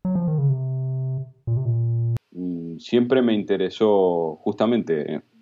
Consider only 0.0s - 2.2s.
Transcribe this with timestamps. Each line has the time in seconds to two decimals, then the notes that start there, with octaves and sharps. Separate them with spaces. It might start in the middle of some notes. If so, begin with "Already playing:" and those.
0.05 F#3
0.15 F3
0.27 D#3
0.38 C#3
0.50 C3
1.47 A#2
1.57 C3
1.65 A#2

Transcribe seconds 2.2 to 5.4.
mm, siempre me interesó justamente